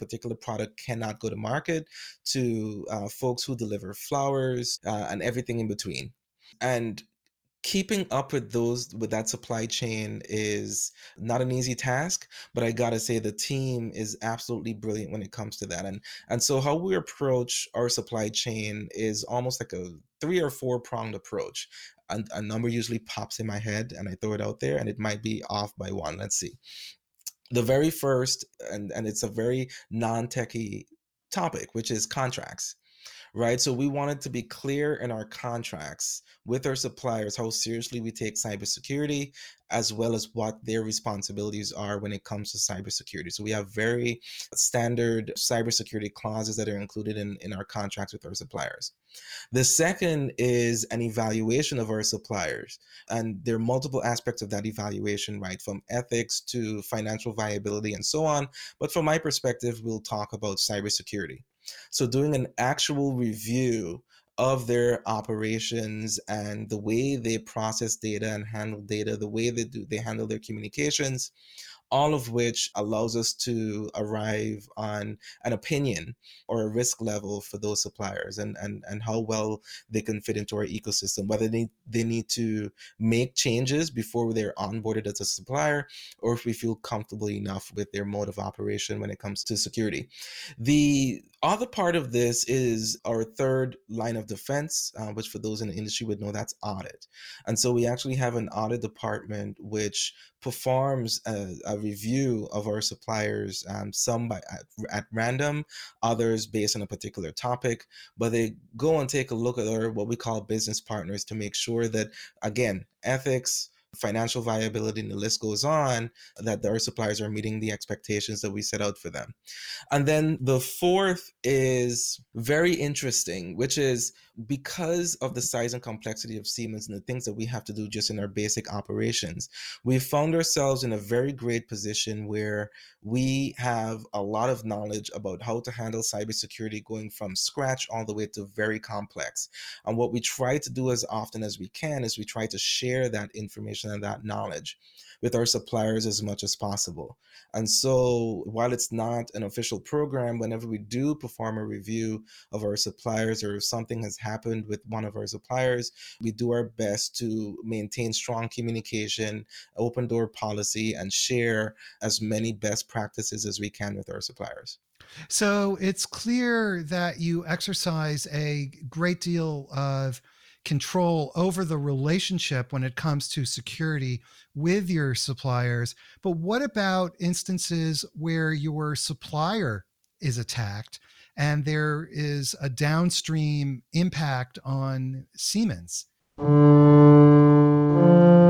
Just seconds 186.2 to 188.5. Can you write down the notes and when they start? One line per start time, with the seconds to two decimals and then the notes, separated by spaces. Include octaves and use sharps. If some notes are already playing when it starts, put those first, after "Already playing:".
186.43 D3
187.94 F3